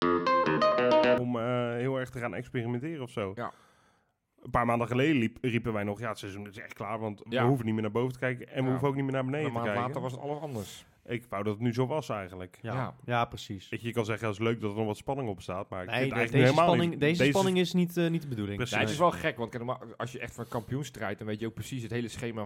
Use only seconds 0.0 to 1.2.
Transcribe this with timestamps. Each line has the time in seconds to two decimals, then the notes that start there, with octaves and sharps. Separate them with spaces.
0.02 F2
0.27 C5
0.46 D#2
0.62 D#5
0.78 B2
0.91 D#4
1.03 B2